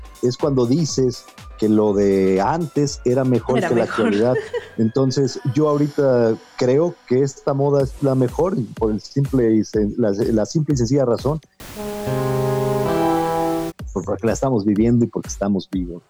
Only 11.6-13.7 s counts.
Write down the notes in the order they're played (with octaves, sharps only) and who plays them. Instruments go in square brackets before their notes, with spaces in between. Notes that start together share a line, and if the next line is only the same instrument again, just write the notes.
[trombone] G#3
[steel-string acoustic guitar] C3
[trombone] E3 [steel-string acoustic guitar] E4 G4